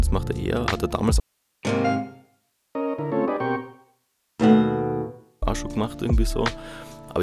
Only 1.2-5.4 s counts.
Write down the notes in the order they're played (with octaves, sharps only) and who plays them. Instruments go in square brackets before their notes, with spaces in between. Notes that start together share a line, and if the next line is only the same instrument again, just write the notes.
[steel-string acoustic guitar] D#2 A#3 C4 [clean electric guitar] G#2 C3
[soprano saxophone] F5
[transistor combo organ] C#4 A#4 D#5
D3 E4 A#4
A3 C4 C#4 F4 A4 C#5
D4 G4 G#4 B4 D5 D#5
B2 C4 G4 A#4 G5 C#6
[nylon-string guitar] D#2 B2 A3 F#5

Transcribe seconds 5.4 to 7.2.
auch schon gemacht, irgendwie so. Aber